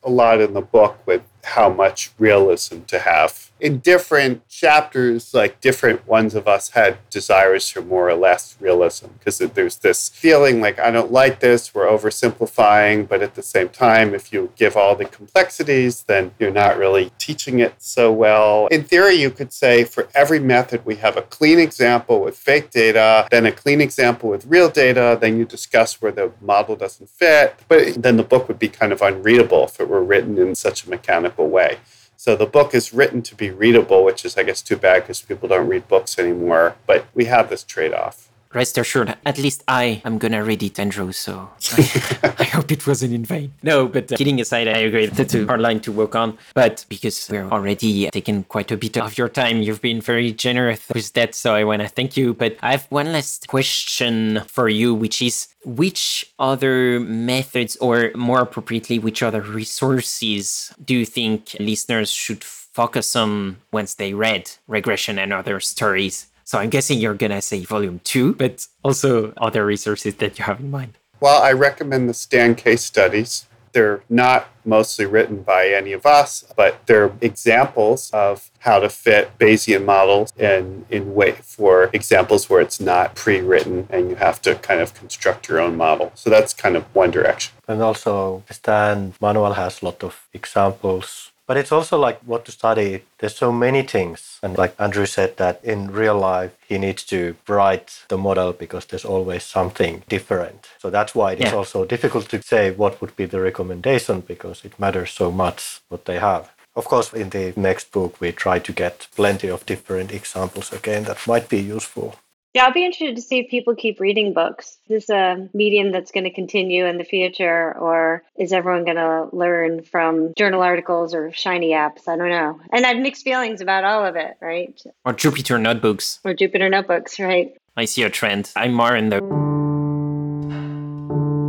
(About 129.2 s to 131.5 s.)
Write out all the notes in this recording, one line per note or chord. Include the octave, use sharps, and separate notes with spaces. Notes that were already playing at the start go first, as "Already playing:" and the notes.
Already playing: G3
D3
D3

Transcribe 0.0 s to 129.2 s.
a lot in the book with how much realism to have in different chapters, like different ones of us had desires for more or less realism because there's this feeling like, I don't like this, we're oversimplifying, but at the same time, if you give all the complexities, then you're not really teaching it so well. In theory, you could say for every method, we have a clean example with fake data, then a clean example with real data, then you discuss where the model doesn't fit, but then the book would be kind of unreadable if it were written in such a mechanical way. So the book is written to be readable, which is, I guess, too bad because people don't read books anymore. But we have this trade off. Rest assured, at least I am gonna read it, Andrew. So I, I hope it wasn't in vain. No, but uh, kidding aside, I agree that's a hard line to work on. But because we're already taking quite a bit of your time, you've been very generous with that. So I want to thank you. But I have one last question for you, which is which other methods, or more appropriately, which other resources do you think listeners should focus on once they read regression and other stories? So I'm guessing you're going to say volume two, but also other resources that you have in mind. Well, I recommend the Stan case studies They're not mostly written by any of us, but they're examples of how to fit Bayesian models in, in way for examples where it's not pre-written and you have to kind of construct your own model. So that's kind of one direction. And also, Stan manual has a lot of examples but it's also like what to study. There's so many things. And like Andrew said, that in real life, he needs to write the model because there's always something different. So that's why it's yeah. also difficult to say what would be the recommendation because it matters so much what they have. Of course, in the next book, we try to get plenty of different examples again that might be useful. Yeah, I'll be interested to see if people keep reading books. Is this a medium that's going to continue in the future, or is everyone going to learn from journal articles or shiny apps? I don't know. And I have mixed feelings about all of it, right? Or Jupyter notebooks. Or Jupyter notebooks, right? I see a trend. I'm more in the